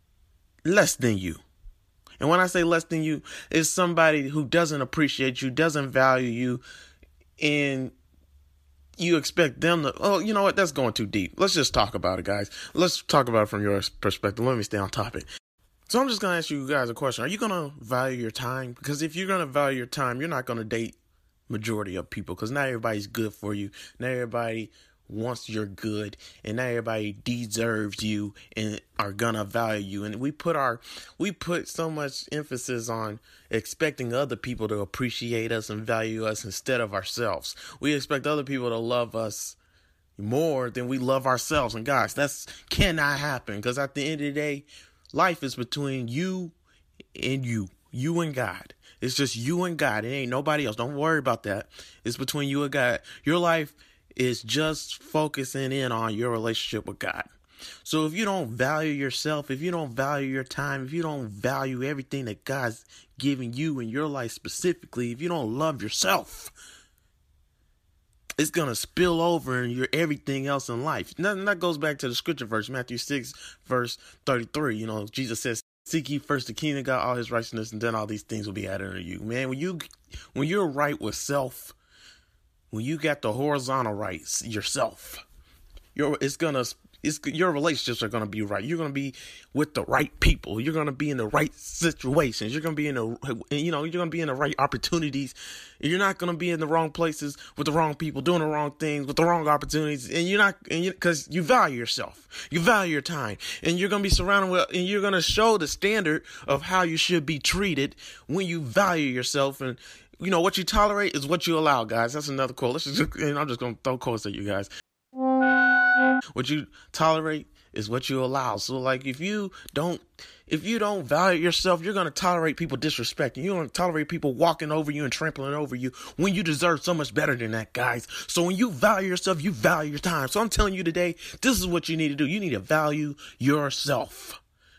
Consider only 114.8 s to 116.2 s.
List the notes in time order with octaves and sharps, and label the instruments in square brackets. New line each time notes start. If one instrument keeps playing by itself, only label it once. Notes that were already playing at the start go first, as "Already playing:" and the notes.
[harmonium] C4
[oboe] F#5
[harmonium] C4